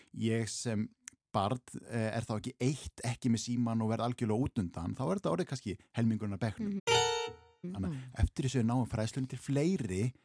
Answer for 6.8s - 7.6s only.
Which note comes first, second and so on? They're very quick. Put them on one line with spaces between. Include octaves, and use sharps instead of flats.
A#4 A4 F#5